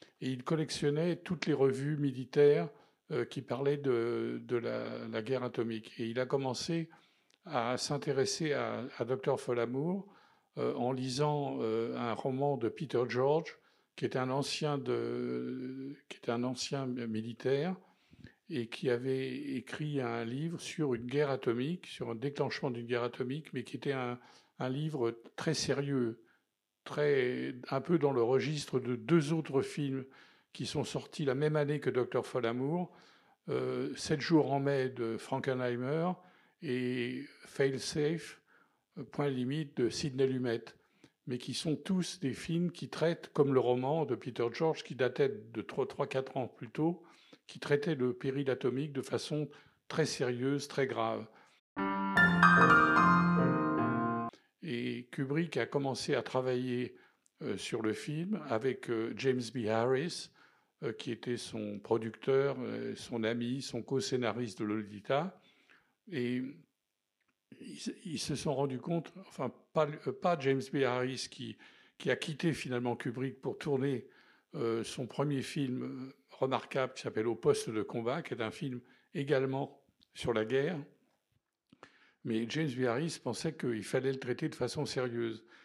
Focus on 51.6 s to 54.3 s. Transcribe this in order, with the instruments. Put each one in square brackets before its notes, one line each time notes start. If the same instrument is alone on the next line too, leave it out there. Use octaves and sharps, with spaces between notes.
[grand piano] G3 D4
F2 F6 A6
D#6 G6
C3 D#3 A#3 D#6
D6 F6
F2 C6 D#6
C3 D#3 A#3
A#2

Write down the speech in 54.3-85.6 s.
Et Kubrick a commencé à travailler euh, sur le film avec euh, James B. Harris, qui était son producteur, euh, son ami, son co-scénariste de Lolita. Et ils, se sont rendus compte, enfin, pas, euh, pas James B. Harris qui, qui a quitté finalement Kubrick pour tourner son premier film remarquable qui s'appelle Au poste de combat, qui est un film également sur la guerre. Mais James B. Harris pensait qu'il fallait le traiter de façon sérieuse.